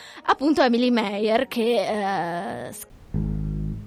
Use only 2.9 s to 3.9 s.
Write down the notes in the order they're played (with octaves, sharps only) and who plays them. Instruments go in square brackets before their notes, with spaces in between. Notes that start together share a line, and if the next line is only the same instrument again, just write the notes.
[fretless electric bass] G#1